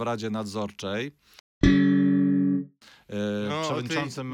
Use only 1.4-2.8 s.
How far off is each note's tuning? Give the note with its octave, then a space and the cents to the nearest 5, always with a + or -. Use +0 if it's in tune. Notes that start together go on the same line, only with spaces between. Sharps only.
D3 -45 G3 -40 C#4 +15